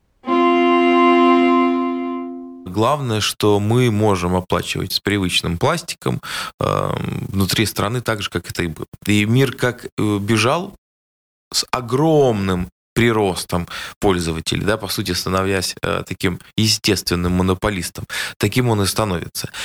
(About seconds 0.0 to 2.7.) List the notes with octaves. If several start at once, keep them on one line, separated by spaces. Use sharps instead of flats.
C4 F4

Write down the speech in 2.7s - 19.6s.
Главное, что мы можем оплачивать с привычным пластиком э, внутри страны так же, как это и было. И мир как э, бежал с огромным приростом пользователей, да, по сути, становясь э, таким естественным монополистом. Таким он и становится.